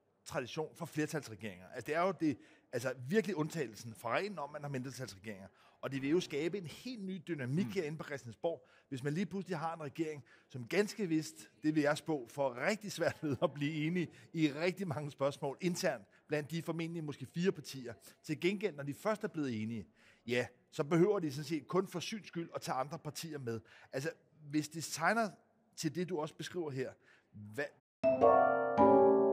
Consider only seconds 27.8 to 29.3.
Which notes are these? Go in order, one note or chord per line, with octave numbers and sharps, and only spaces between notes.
C4 E5
A#4 D5 F5 F#5 C#6
A3 C#4 G4 D5 G#5 B5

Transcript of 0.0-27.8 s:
tradition for flertalsregeringer. Altså, det er jo det, altså, virkelig undtagelsen fra reglen om, at man har mindretalsregeringer. Og det vil jo skabe en helt ny dynamik mm. herinde på Christiansborg, hvis man lige pludselig har en regering, som ganske vist, det vil jeg spå, får rigtig svært ved at blive enige i rigtig mange spørgsmål internt blandt de formentlig måske fire partier. Til gengæld, når de først er blevet enige, ja, så behøver de sådan set kun for syns skyld at tage andre partier med. Altså, hvis det tegner til det, du også beskriver her, hvad,